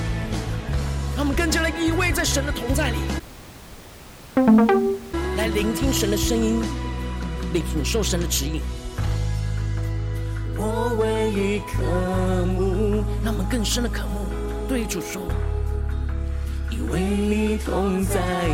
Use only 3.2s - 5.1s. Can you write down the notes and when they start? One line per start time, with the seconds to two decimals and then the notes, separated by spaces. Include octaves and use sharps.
4.37 C4
4.48 A3
4.58 A#3
4.69 G4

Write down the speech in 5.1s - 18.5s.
来聆听神的声音，领受神的指引。我唯一渴慕，让我们更深的渴慕，对主说，因为你同在